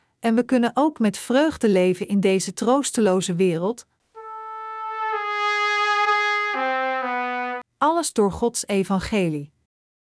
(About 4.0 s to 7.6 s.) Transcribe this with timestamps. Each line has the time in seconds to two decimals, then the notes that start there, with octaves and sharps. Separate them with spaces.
4.17 A4
5.12 G#4
6.07 G#4
6.55 C4
7.02 B3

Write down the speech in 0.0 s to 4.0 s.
en we kunnen ook met vreugde leven in deze troosteloze wereld,